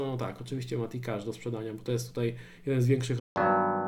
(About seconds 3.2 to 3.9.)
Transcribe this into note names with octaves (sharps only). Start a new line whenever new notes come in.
G2 D#3 F#3 B3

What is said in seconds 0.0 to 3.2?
no tak, oczywiście Mati Cash do sprzedania, bo to jest tutaj jeden z większych